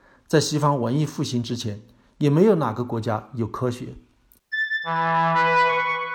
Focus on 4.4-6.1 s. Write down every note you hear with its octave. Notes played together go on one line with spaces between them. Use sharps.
A6
E3
B4
C#6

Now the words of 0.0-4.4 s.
在西方文艺复兴之前。也没有哪个国家有科学。